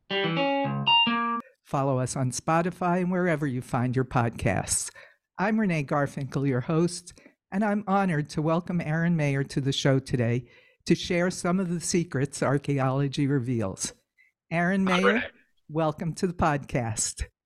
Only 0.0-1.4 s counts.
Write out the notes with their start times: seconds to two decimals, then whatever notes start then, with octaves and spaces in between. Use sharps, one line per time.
0.11 G3
0.24 E3
0.37 C#4
0.64 C#2
0.87 A#5
1.07 A#3